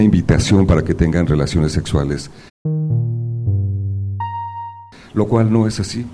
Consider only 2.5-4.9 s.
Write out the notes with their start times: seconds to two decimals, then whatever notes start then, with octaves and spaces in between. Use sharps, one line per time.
2.65 D#3
2.90 A#2
3.46 G2
4.20 A#5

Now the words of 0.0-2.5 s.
invitación para que tengan relaciones sexuales,